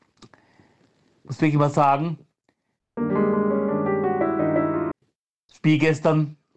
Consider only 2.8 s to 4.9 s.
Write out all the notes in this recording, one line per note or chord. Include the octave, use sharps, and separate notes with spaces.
G2 D#3 A#3
G3
G#3
G#3
C#4
G2 D#3 D4
G4
F#4
E4
G2 D#3 D#4
E4
F4